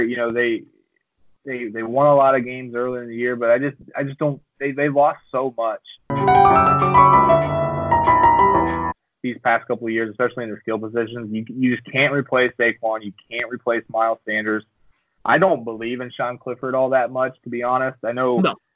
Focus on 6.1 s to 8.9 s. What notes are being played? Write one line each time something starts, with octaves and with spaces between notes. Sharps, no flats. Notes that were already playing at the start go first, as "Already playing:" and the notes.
Already playing: A#2 C#3 B5
G3
F#5
G3 G5
D6
F#2
E6
C#3 E6
F#3 D6
B5
C#3 C#6
C#2 B5
D3 E5
F#1
F#1
F#1
B1 A#5
B1 B5
B1 A#5
G3 B5
E2